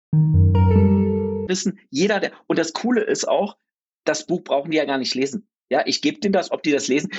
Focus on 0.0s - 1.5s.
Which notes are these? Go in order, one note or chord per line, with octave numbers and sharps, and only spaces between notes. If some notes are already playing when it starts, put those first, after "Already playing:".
D#3
F#2
F#2 A#4
A4
G3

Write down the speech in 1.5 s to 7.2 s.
wissen, jeder, der, und das Coole ist auch, das Buch brauchen die ja gar nicht lesen. Ja, ich gebe denen das, ob die das lesen.